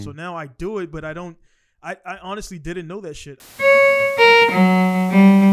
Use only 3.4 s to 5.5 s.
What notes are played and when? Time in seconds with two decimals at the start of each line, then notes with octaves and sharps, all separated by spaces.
3.61 C#5
4.18 A#4
4.51 F#3
5.10 G3